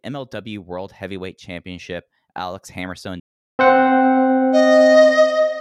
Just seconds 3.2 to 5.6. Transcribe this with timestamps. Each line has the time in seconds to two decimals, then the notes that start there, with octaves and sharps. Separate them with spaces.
3.59 C4 C5 F#5
4.53 D#5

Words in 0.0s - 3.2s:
MLW World Heavyweight Championship, Alex Hammerstone